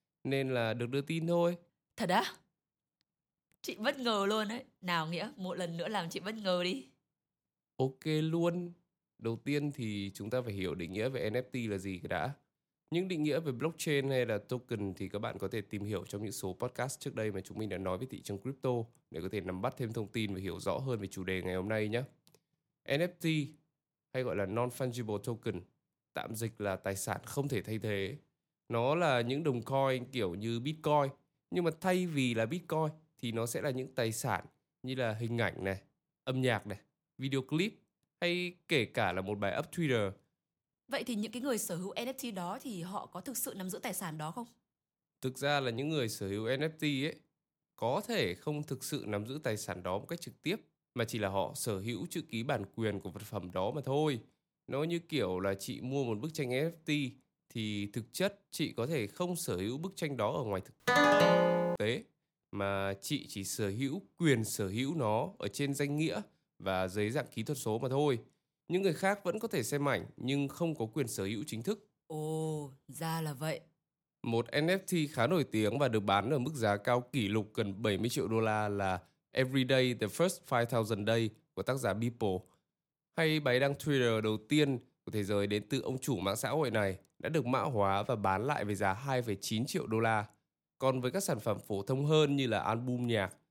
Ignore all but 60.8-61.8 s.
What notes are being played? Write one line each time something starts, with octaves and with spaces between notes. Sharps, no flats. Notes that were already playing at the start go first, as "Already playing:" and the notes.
B3
D4
G#4
G#3
F3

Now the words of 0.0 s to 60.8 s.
Nên là được đưa tin thôi thật á chị bất ngờ luôn đấy nào nghĩa một lần nữa làm chị bất ngờ đi Ok luôn. Đầu tiên thì chúng ta phải hiểu định nghĩa về NFT là gì cái đã. Những định nghĩa về blockchain hay là token thì các bạn có thể tìm hiểu trong những số podcast trước đây mà chúng mình đã nói về thị trường crypto để có thể nắm bắt thêm thông tin và hiểu rõ hơn về chủ đề ngày hôm nay nhé. NFT hay gọi là non-fungible token, tạm dịch là tài sản không thể thay thế. Nó là những đồng coin kiểu như Bitcoin, nhưng mà thay vì là Bitcoin thì nó sẽ là những tài sản như là hình ảnh này, âm nhạc này, video clip hay kể cả là một bài up Twitter. vậy thì những cái người sở hữu NFT đó thì họ có thực sự nắm giữ tài sản đó không Thực ra là những người sở hữu NFT ấy có thể không thực sự nắm giữ tài sản đó một cách trực tiếp mà chỉ là họ sở hữu chữ ký bản quyền của vật phẩm đó mà thôi. Nó như kiểu là chị mua một bức tranh NFT thì thực chất chị có thể không sở hữu bức tranh đó ở ngoài thực